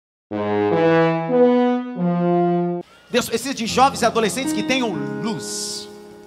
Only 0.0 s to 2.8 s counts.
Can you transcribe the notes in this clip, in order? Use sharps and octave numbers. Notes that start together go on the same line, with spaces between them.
G#2
E3
B3
F3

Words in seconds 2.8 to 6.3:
Deus precisa de jovens e adolescentes que tenham luz.